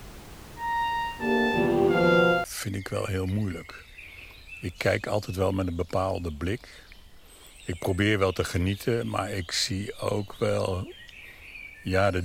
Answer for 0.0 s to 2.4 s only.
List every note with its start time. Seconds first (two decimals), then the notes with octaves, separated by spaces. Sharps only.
0.58 A#5
1.20 D2 A#3 G4 A5
1.54 E1 D#2 G3 B3 F4 G4
1.90 B2 F3 F5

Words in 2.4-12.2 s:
vind ik wel heel moeilijk. Ik kijk altijd wel met een bepaalde blik ik probeer wel te genieten, maar ik zie ook wel ja, de